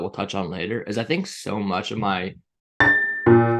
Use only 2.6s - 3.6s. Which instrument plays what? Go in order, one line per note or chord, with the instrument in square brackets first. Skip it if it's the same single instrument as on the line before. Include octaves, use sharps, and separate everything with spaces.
[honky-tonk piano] A6
A#2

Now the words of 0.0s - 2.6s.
we'll touch on later, is I think so much of my